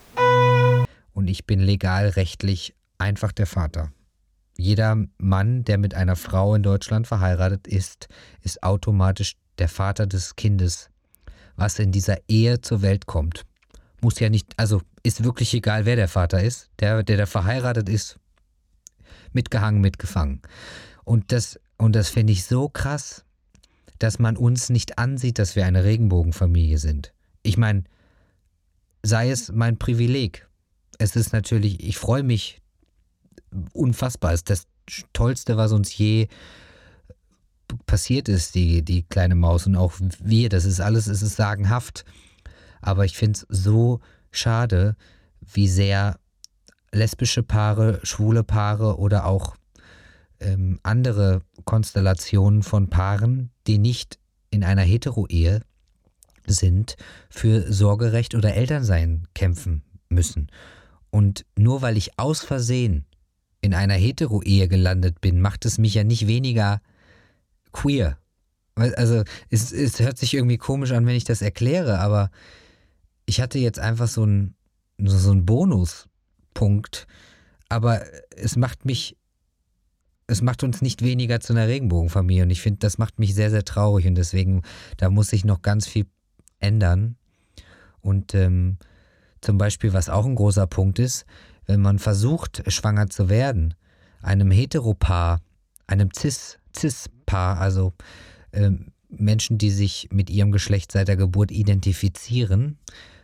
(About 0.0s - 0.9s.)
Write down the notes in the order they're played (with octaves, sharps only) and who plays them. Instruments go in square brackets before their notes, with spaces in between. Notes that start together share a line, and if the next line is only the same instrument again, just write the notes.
[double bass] B2 [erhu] B4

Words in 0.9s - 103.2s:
und ich bin legal rechtlich einfach der Vater. Jeder Mann, der mit einer Frau in Deutschland verheiratet ist, ist automatisch der Vater des Kindes, was in dieser Ehe zur Welt kommt muss ja nicht, also ist wirklich egal, wer der Vater ist. Der, der da verheiratet ist, mitgehangen, mitgefangen. Und das, und das finde ich so krass, dass man uns nicht ansieht, dass wir eine Regenbogenfamilie sind. Ich meine, sei es mein Privileg. Es ist natürlich, ich freue mich unfassbar. Es ist das Tollste, was uns je passiert ist, die, die kleine Maus und auch wir. Das ist alles, es ist sagenhaft. Aber ich finde es so schade, wie sehr lesbische Paare, schwule Paare oder auch ähm, andere Konstellationen von Paaren, die nicht in einer Hetero-Ehe sind, für Sorgerecht oder Elternsein kämpfen müssen. Und nur weil ich aus Versehen in einer Hetero-Ehe gelandet bin, macht es mich ja nicht weniger queer. Also es, es hört sich irgendwie komisch an, wenn ich das erkläre, aber ich hatte jetzt einfach so einen, so einen Bonuspunkt, aber es macht mich, es macht uns nicht weniger zu einer Regenbogenfamilie und ich finde, das macht mich sehr, sehr traurig und deswegen, da muss sich noch ganz viel ändern. Und ähm, zum Beispiel, was auch ein großer Punkt ist, wenn man versucht, schwanger zu werden, einem Heteropaar, einem Cis, Cis-Paar, also ähm, Menschen, die sich mit ihrem Geschlecht seit der Geburt identifizieren,